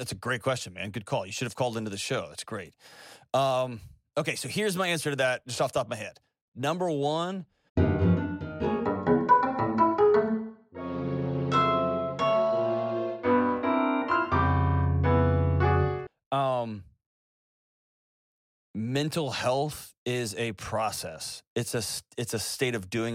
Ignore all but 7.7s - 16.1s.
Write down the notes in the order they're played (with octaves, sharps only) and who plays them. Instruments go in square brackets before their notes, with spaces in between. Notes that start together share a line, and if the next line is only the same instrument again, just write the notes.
[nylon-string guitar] G2 A#2 D3 D#3 D#4 G4
G2 D#3 F3 C#4
D4
D#3
A#3 G#4 A#4 C#5
[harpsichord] G2
E2
B4
C4
A2
E4
G#4
A3
[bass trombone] F2 [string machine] C#3 F#3 C#4 [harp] A#4 C#5 D#5
[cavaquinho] C5 E5
[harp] A3 [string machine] F#4 B5 F6 [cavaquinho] C#5
[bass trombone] A#2 [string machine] F4 C5
[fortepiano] G2 B2 B3
[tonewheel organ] C4 D4 A#4 [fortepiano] E4
[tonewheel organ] E4 F4 [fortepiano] C6 F6
[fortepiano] C2 G4 D6 [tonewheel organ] F2 C#3
[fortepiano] E3 B3
F#4 G#4 D5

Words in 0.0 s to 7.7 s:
That's a great question, man. Good call. You should have called into the show. That's great. Um, okay, so here's my answer to that, just off the top of my head. Number one,